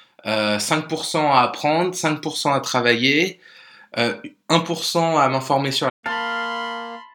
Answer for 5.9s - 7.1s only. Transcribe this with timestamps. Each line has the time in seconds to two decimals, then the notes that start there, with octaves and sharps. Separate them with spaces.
6.06 A#3 F5 A5 B5 C6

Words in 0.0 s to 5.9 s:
5% à apprendre, 5% à travailler, 1% à m'informer sur